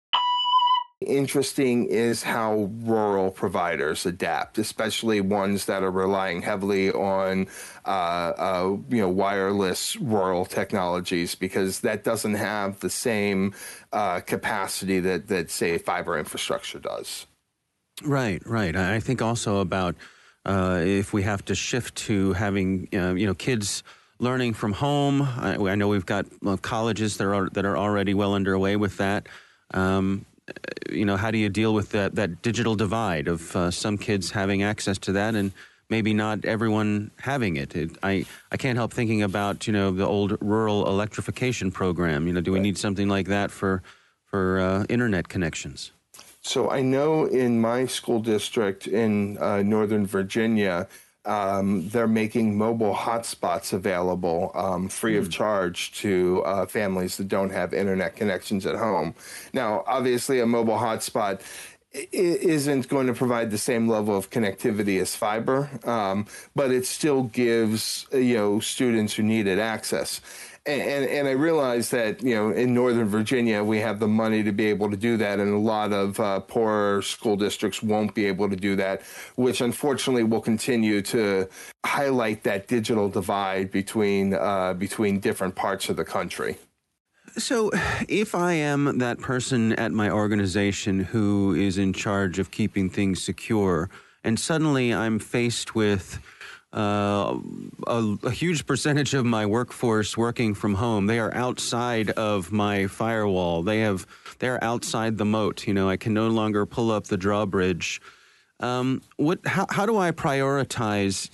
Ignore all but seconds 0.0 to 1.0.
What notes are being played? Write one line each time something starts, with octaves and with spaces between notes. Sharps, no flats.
B5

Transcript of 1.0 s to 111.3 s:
interesting is how rural providers adapt, especially ones that are relying heavily on, uh, uh, you know, wireless rural technologies, because that doesn't have the same uh, capacity that that say fiber infrastructure does. Right, right. I think also about uh, if we have to shift to having, uh, you know, kids learning from home. I, I know we've got colleges that are that are already well underway with that. Um, you know, how do you deal with that that digital divide of uh, some kids having access to that and maybe not everyone having it? it? I I can't help thinking about you know the old rural electrification program. You know, do we right. need something like that for for uh, internet connections? So I know in my school district in uh, Northern Virginia, um, they're making mobile hotspots available um, free mm. of hmm. charge to uh, families that don't have internet connections at home. Now, obviously, a mobile hotspot isn't going to provide the same level of connectivity as fiber, um, but it still gives you know students who need it access. And, and, I realize that you know in Northern Virginia we have the money to be able to do that, and a lot of uh, poorer school districts won't be able to do that, which unfortunately will continue to highlight that digital divide between uh, between different parts of the country. So, if I am that person at my organization who is in charge of keeping things secure, and suddenly I'm faced with uh, a, a, huge percentage of my workforce working from home. They are outside of my firewall. They have they are outside the moat. You know, I can no longer pull up the drawbridge. Um, what? How, how do I prioritize